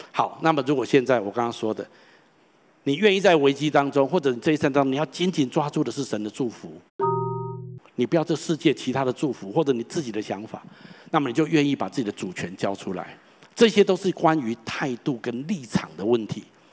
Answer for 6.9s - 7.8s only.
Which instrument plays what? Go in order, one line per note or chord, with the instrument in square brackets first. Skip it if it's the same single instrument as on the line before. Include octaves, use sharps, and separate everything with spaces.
[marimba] B2 E3 F#4 [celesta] G4 A#5 D#6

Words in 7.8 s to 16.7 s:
你不要这世界其他的祝福，或者你自己的想法，那么你就愿意把自己的主权交出来。这些都是关于态度跟立场的问题。